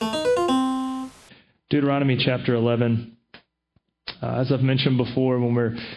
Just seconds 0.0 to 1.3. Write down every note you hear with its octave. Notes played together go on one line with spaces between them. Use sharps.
A3
D#4
B4
F4
C4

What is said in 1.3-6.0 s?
Deuteronomy chapter 11. Uh, as I've mentioned before, when we're